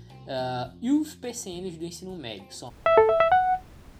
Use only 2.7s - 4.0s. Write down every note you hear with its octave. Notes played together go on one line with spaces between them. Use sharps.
E5
A4
E5
E5
F#5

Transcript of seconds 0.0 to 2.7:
Uh, e os PCNs do ensino médio são